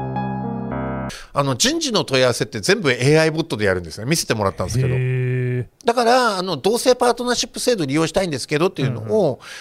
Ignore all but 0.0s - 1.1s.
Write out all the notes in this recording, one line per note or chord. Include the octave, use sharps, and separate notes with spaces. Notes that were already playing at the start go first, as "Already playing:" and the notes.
Already playing: C2 C3 G#5
G3 G#5
A#3
C2